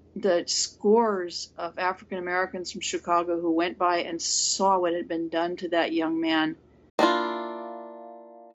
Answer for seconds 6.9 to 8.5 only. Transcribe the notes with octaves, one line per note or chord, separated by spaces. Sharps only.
A#3 D4 E4 F4